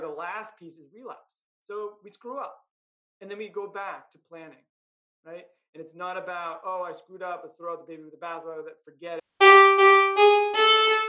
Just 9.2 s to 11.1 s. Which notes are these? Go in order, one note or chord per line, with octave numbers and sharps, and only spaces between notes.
G4
G4
G#4
A4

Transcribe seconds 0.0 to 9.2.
the last piece is relapse. So we screw up and then we go back to planning right? And it's not about oh i screwed up let's throw out the baby with the bathwater forget